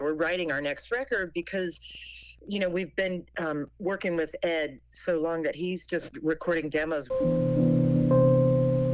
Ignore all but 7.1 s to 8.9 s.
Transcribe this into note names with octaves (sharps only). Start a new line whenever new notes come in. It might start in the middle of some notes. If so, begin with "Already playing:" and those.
Already playing: C5
E3 B3 D4
C3
E3 B3 D4
C3
E3 B3 D4
C3 C5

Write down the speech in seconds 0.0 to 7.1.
We're writing our next record because, you know, we've been um, working with Ed so long that he's just recording demos